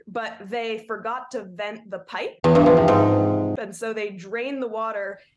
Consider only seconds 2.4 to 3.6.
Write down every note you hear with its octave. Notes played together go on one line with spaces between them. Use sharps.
E2
G2
F3
C3
G#2